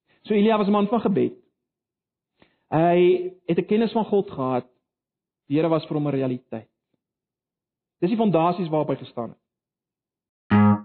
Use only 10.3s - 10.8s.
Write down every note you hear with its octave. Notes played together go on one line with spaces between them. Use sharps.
G#2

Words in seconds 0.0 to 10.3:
So Elia was 'n man van gebed. Hy het 'n kennis van God gehad. Die Here was vir hom 'n realiteit. Dis die fondasies waarop hy gestaan het.